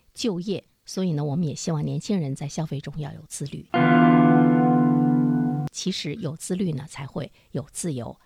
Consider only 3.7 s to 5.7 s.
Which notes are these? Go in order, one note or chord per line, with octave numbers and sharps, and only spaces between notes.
D3 E3 B3 F4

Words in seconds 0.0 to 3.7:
就业。所以呢，我们也希望年轻人在消费中要有自律。